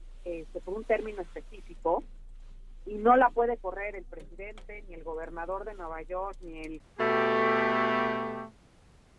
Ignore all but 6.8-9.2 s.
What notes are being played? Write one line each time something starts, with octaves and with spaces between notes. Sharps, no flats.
B2 A3 G4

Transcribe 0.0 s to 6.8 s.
este, por un término específico, y no la puede correr el presidente, ni el gobernador de Nueva York, ni el